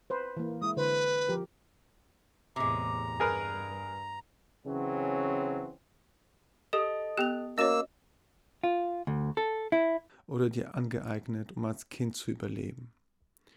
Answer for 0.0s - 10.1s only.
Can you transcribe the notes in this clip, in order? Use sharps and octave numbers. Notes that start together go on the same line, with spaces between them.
B4 C5
E3 A#3
G#3 E4 D#6
D3 B4 C5
F3 G4 A#4
E2 A2 C3 G#3 A#5
G2 G#4 A#4 B4
C#3 E3 F#3 C4 C#4
G4 A4 D#5 D#6
B3 G4 F#6 F7
A#3 C#4 F#4 C#5 D#5 E6 E7
F4
D2
A4
E4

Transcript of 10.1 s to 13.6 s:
oder dir angeeignet, um als Kind zu überleben.